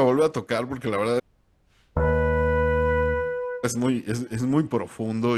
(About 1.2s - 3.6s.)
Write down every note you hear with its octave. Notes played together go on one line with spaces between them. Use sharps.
D#2 B4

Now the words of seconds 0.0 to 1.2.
volver a tocar porque la verdad